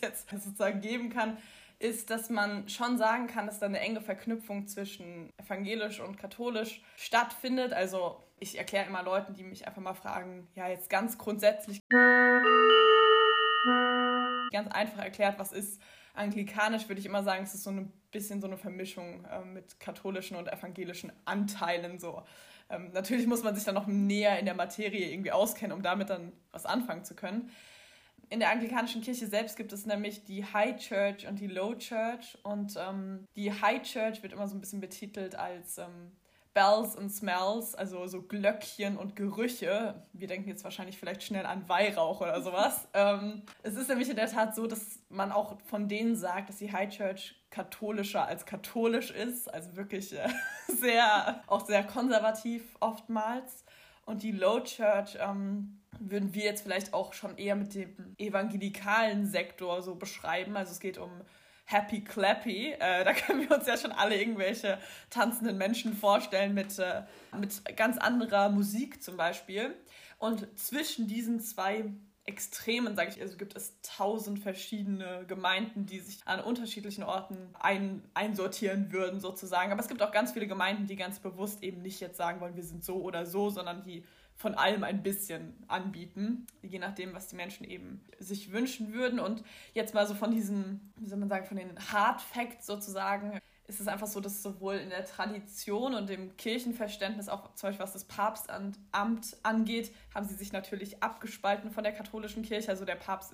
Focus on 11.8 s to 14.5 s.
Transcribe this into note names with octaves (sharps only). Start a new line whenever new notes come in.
B3 A6 A#6
A4 D#6 F7
F6 F7 F#7
B3